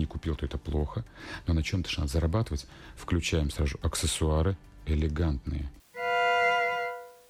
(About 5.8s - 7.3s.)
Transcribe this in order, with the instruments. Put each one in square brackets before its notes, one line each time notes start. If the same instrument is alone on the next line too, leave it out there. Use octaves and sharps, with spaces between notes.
[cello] B4 F5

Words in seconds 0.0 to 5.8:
не купил, то это плохо. Но на чем-то же надо зарабатывать. Включаем сразу аксессуары элегантные,